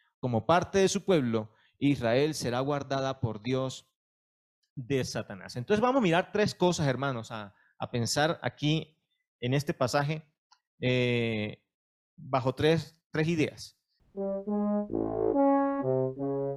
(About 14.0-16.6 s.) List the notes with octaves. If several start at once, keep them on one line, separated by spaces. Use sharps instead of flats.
G3
G#3
A1
C#4
C3
C#3